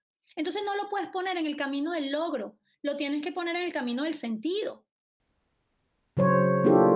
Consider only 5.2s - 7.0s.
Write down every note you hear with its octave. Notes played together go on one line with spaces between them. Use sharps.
C#3 F#3 C5 C#5
A#3 D4 E4 F4 G4 A4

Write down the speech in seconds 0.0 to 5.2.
Entonces no lo puedes poner en el camino del logro, lo tienes que poner en el camino del sentido.